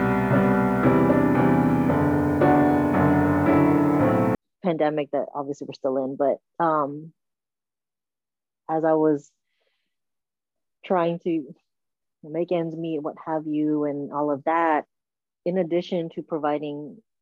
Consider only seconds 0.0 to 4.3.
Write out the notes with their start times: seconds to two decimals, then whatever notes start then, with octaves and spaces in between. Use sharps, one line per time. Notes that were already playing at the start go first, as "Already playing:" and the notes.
Already playing: C2 B2 G3 B3 B4
0.30 C2 B2 G3 B3
0.83 E2 C3 E3 G3 E4
1.09 D4
1.35 E2 C3 E3 G3
1.88 F#1 E2 D3
2.41 F#1 E2 D3 D4 F#4
2.93 F#1 F#2 D3 F#3
3.46 F#1 F#2 D3 F#3 E4
3.99 B1 A2 F#3 A3 C4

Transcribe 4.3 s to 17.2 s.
pandemic that obviously we're still in, but um, as I was trying to make ends meet, what have you, and all of that, in addition to providing